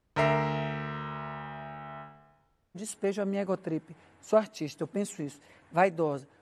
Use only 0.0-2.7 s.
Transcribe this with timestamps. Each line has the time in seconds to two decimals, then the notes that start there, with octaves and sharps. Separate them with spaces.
0.16 D2 A#4 E5 C7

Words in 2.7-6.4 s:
despejo a minha egotrip. Sou artista, eu penso isso. Vaidosa.